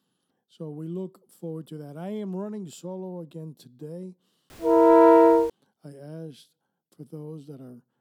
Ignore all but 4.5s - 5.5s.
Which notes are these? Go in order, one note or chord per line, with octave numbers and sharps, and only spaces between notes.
E4 A#4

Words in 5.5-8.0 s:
I asked for those that are